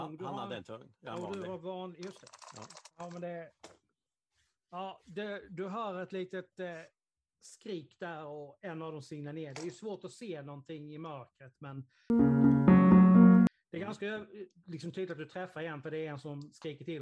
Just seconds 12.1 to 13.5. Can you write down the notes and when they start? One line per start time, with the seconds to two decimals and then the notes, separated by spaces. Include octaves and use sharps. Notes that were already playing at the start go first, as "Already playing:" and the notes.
Already playing: A#3
12.19 C#3
12.44 C#3
12.68 F#3
12.92 F#3
13.15 A#3